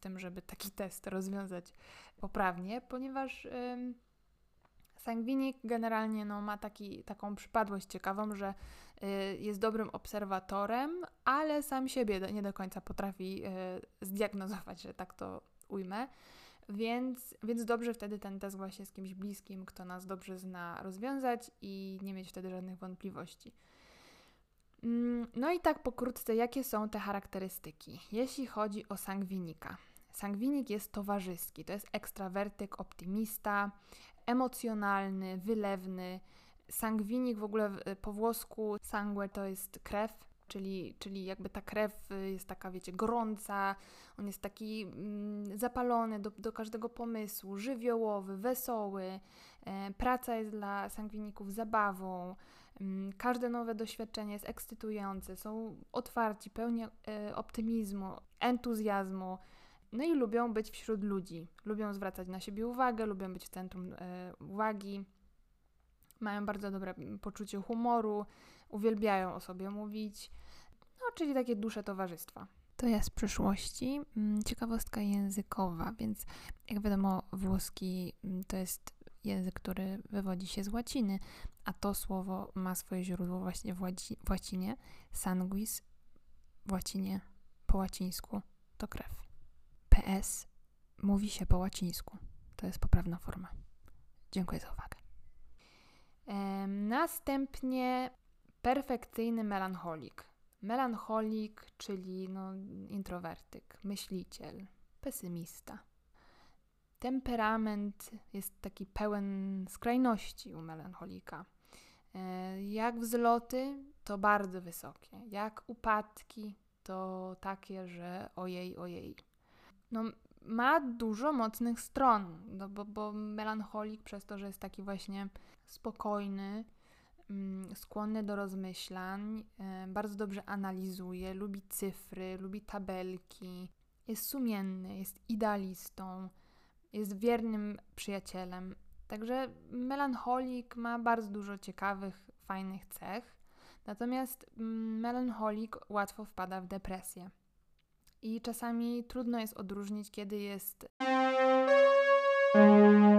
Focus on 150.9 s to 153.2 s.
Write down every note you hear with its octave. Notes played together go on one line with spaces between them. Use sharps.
C4
C#5
G#3